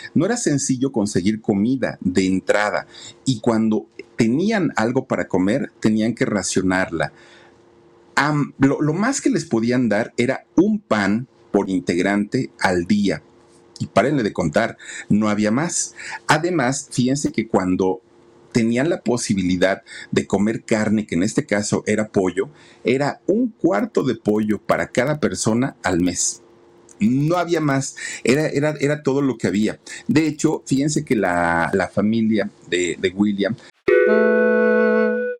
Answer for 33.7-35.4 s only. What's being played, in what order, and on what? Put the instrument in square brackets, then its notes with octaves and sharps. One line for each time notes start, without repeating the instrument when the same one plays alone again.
[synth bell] F4 F#4 G#4 [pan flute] B4
[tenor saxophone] A3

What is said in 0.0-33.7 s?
No era sencillo conseguir comida de entrada y cuando tenían algo para comer, tenían que racionarla. Lo, lo más que les podían dar era un pan por integrante al día. Y párenle de contar, no había más. Además, fíjense que cuando tenían la posibilidad de comer carne, que en este caso era pollo, era un cuarto de pollo para cada persona al mes. No había más, era, era, era todo lo que había. De hecho, fíjense que la, la familia de, William,